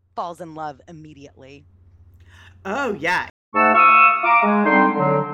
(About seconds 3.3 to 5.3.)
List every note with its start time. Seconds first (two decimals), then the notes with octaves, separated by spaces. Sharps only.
3.55 G#2 A3 F#5 A5 C#6 E6
3.74 F5 C#6 D#6 E6
4.24 F5 A#5 D6
4.43 G#3
4.65 D3 G3 C4 D#4 C6
4.94 D3 F#3